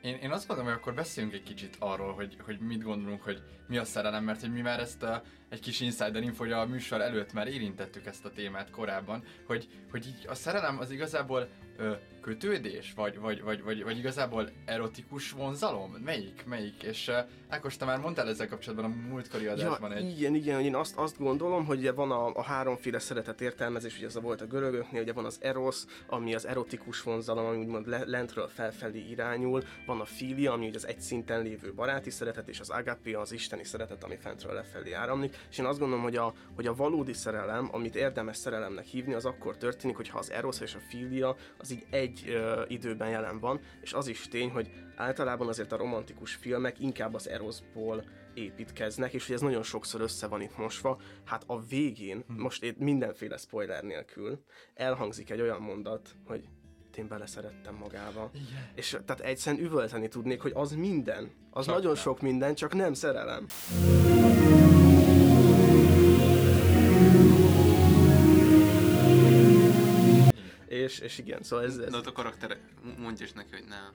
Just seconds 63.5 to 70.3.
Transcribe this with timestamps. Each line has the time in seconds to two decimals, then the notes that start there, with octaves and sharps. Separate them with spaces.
63.65 F2 C#3 F3 A#3
63.92 G#2 F#3 A#3 F4 F5
64.21 F2 D#3 G#3 D#4 D#5
64.49 F2 C#3 F3 C#4 C#5
64.78 F#2 F3 F#3 G#3 F#4
65.05 C3 F#3 A#3 F4
65.33 F#2 D#3 F#3 A#3
65.62 F2 C#3 G#3
65.89 C3 F3 A#3
66.18 F#2 F3 G#3
66.46 F2 D#3 F#3 A#3 F#4
66.75 C3 F3 G#3
67.03 F#2 D#3 A#3 F4
67.31 F#2 C#3 F3 G#3 G#4
67.59 F2 D#3 F#3 G#3 F#4
67.87 F2 C#3 G#3 D#4
68.15 A#2 F3 G#3 D#4
68.43 G#2 F3 G#3
68.72 C3 F#3 A#3 F4
69.00 C3 F#3 A#3
69.29 A#2 G#3
69.56 A#2 G#3 F4
69.85 C3 F#3 A#3